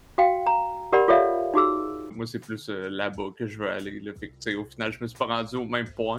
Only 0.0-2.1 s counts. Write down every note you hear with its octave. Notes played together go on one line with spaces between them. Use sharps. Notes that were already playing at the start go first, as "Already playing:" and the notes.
F#4 F5 G5
A#5
G4 A#4 D5 F#5 B5
F4 A4 C#5 D5 E5 F5
D#4 F#4 G#4 E6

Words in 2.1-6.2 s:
Moi, c'est plus là-bas que je veux aller. Là. Fait que, au final, je me suis pas rendu au même point.